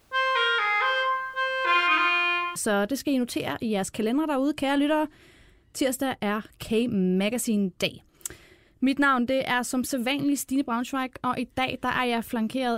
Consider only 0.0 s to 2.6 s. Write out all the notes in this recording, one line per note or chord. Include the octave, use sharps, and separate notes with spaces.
C5
A#4
G#4
C5
C5
F4
D#4
F4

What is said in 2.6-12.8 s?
Så det skal I notere i jeres kalender derude, kære lyttere. Tirsdag er K-Magazine dag. Mit navn det er som sædvanligt Stine Braunschweig, og i dag der er jeg flankeret